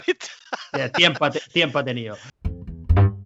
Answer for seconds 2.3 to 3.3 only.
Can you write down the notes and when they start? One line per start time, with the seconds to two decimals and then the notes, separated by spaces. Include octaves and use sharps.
2.45 F2
2.67 E2
2.89 F2
2.96 G2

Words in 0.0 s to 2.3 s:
visto. tiempo, tiempo ha tenido.